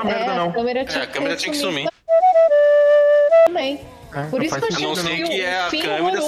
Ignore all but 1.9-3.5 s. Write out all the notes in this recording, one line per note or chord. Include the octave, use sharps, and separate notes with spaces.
E5
F#5
E5
D5
E5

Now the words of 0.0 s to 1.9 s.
merda, é, não. a câmera tinha, É, a câmera ter tinha que sumido sumir.